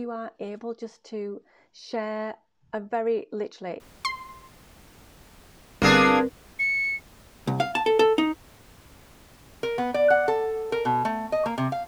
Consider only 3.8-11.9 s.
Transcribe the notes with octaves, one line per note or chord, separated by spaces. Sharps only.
C6
G1 A#3 C4 D4 G#4 A#4 B4
C#7
C2
F5
A5
A4
A4
D#4
A#4
B3
D5
F#5
A4
A#4
B2
A3
D#5
A#3
C3
F5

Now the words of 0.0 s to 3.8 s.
you are able just to share a very literally